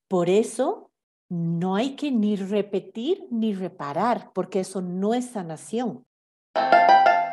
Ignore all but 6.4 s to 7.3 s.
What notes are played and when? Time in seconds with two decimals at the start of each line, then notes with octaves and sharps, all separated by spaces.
6.56 E3 A3 C4
6.72 F5 A5
6.89 G5 B5
7.06 F5 A5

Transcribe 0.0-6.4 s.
Por eso no hay que ni repetir ni reparar, porque eso no es sanación.